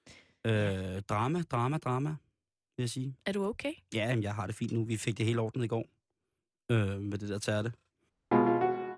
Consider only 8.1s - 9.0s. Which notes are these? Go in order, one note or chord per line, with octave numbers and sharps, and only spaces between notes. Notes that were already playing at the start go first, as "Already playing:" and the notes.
B2 G#3 F4
F4
F#4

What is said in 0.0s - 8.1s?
Okay. Øh, drama, drama, drama, vil jeg sige. Er du okay? Ja, jamen, jeg har det fint nu. Vi fik det hele ordnet i går. Øh, med det der tærte.